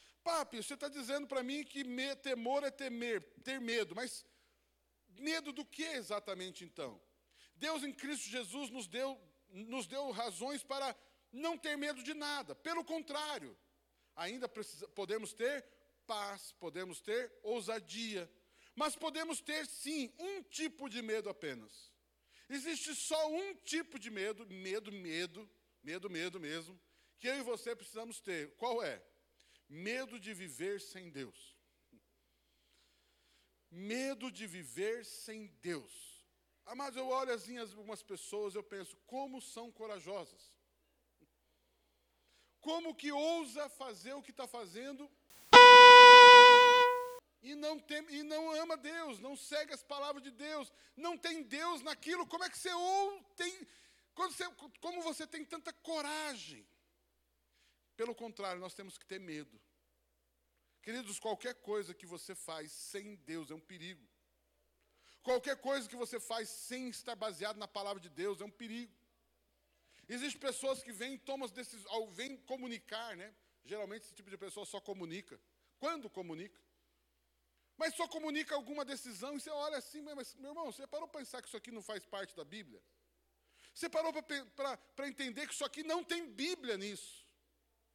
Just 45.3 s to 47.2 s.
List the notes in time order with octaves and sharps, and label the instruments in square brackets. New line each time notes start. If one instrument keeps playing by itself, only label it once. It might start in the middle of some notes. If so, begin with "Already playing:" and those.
[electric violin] B4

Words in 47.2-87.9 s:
e não, tem, e não ama Deus, não segue as palavras de Deus, não tem Deus naquilo, como é que você ou tem, você, como você tem tanta coragem? Pelo contrário, nós temos que ter medo. Queridos, qualquer coisa que você faz sem Deus é um perigo. Qualquer coisa que você faz sem estar baseado na palavra de Deus é um perigo. Existem pessoas que vêm, tomam decisões, vêm comunicar, né? Geralmente esse tipo de pessoa só comunica. Quando comunica? Mas só comunica alguma decisão e você olha assim, mas meu irmão, você parou para pensar que isso aqui não faz parte da Bíblia? Você parou para entender que isso aqui não tem Bíblia nisso.